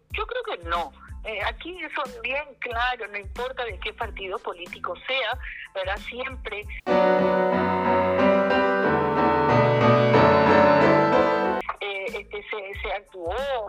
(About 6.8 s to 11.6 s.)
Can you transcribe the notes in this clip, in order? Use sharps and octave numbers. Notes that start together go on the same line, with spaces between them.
F#3 B3 D4 F#4
F#3 B3 D4 F#4
F#2 F#3 B3
F#2 F#3 B3
G3 C4 G4 B4
G3 C4 G4 B4
E2 D3 A3
E2 D3 A3
B2 A3 D4
B2 A3 D4
F#2 D3 A3 D4 A4
F#2 D3 A3 D4 A4
G3 B3 E4 A4 C5
G3 B3 E4 A4 C5
F#4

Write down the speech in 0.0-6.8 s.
Yo creo que no. Eh, aquí son bien claros, no importa de qué partido político sea, ¿verdad? Siempre